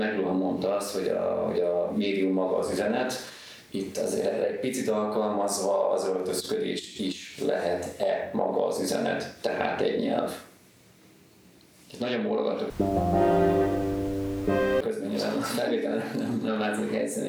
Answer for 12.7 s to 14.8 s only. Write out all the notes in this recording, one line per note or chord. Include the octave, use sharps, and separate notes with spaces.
G2
F2
G2 F3 D#4 G4
G2 C4 G4 C5 D#5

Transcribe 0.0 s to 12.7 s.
Megluhan mondta azt, hogy a, hogy a médium maga az üzenet, itt azért egy picit alkalmazva az öltözködés is lehet-e maga az üzenet, tehát egy nyelv. Nagyon bólogatok